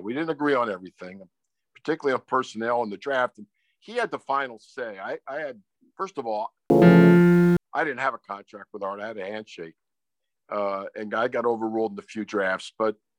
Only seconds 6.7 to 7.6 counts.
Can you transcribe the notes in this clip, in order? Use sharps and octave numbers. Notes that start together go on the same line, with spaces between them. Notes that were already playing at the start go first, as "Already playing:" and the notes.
Already playing: C#3 E3 A3 C#4 F4
F3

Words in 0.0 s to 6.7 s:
We didn't agree on everything, particularly on personnel and the draft. And he had the final say. I, I had first of all,